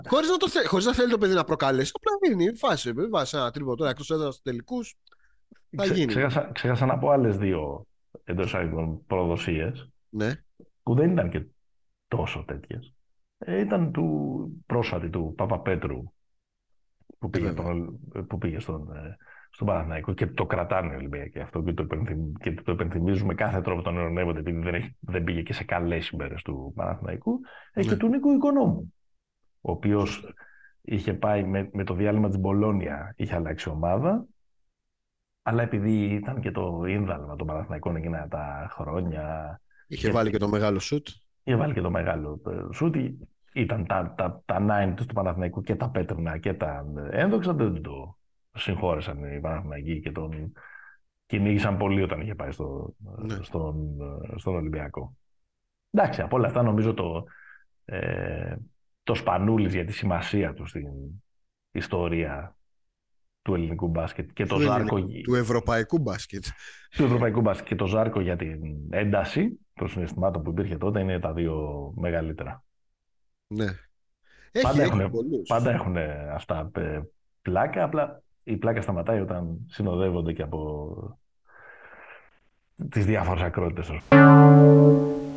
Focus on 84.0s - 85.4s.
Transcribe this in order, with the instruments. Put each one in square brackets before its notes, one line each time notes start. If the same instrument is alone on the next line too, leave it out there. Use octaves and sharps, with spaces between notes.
[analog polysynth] D3 [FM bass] C#4